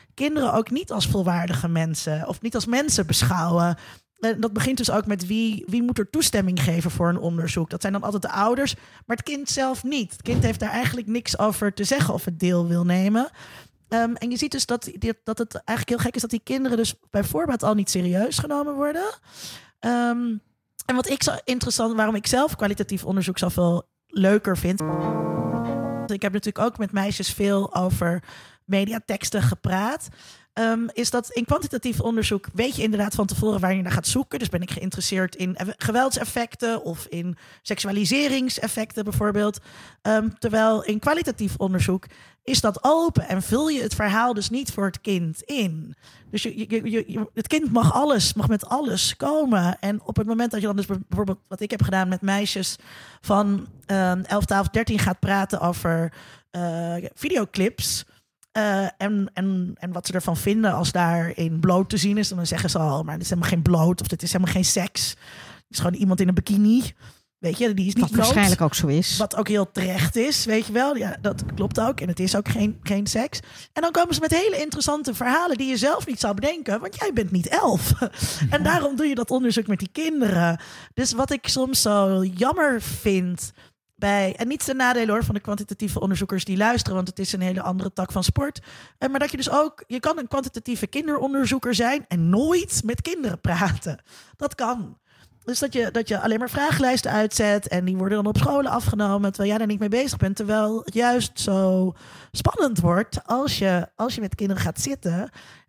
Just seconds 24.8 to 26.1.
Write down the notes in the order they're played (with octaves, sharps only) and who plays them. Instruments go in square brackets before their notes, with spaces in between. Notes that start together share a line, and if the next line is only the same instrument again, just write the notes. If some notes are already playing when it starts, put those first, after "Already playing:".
Already playing: [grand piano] D#3
F3
A3
F3
A#2
A#3
C#4
C#4